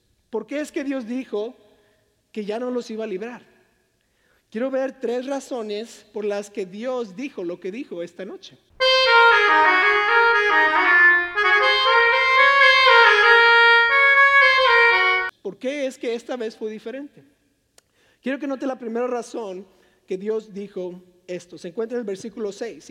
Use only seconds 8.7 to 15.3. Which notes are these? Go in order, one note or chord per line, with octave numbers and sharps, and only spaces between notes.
C5
A#4
G#4
D#4
F#4
G#4
A#4
G#4
D#4
D#4
F#4
F4
G#4
F#4
G#4
C5
A#4
C5
C#5
C5
A#4
G#4
A#4
C#5
C#5
C5
C5
A#4
F#4